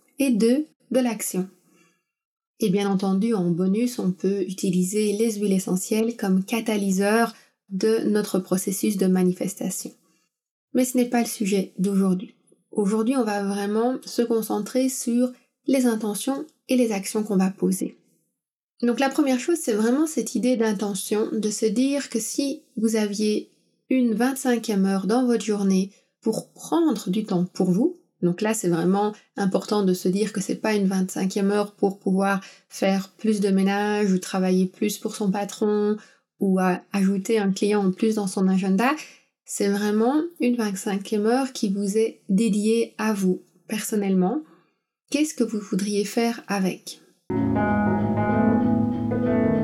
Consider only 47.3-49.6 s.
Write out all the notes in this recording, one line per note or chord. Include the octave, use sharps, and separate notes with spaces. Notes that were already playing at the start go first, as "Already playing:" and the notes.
Already playing: A2 C#3 F#3
E2
E3 G#3
G#2
E3 F#3
A2
E3 G#3
B3
F#2 A3
E3 B3
A2
E3
A2
E3 B3
F#2 A3
D#3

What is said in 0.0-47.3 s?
et deux, de l'action. Et bien entendu, en bonus, on peut utiliser les huiles essentielles comme catalyseur de notre processus de manifestation. Mais ce n'est pas le sujet d'aujourd'hui. Aujourd'hui, on va vraiment se concentrer sur les intentions et les actions qu'on va poser. Donc la première chose, c'est vraiment cette idée d'intention, de se dire que si vous aviez une 25e heure dans votre journée pour prendre du temps pour vous, donc là c'est vraiment important de se dire que c'est pas une 25e heure pour pouvoir faire plus de ménage ou travailler plus pour son patron ou ajouter un client en plus dans son agenda, c'est vraiment une 25e heure qui vous est dédiée à vous personnellement. Qu'est-ce que vous voudriez faire avec?